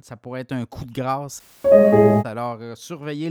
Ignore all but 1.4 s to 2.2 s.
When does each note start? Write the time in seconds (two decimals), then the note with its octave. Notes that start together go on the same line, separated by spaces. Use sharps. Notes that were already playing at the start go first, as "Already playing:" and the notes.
1.64 C#5
1.72 G#3 D#5
1.92 A2 G#4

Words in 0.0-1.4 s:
Ça pourrait être un coup de grâce.